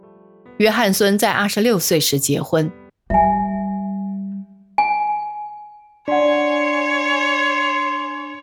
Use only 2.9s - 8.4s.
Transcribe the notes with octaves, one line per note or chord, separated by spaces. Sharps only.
G3 E5 G#5
G#5
D4 C#5 D5 F#5 G#5 C6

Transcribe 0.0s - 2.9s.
约翰孙在二十六岁时结婚，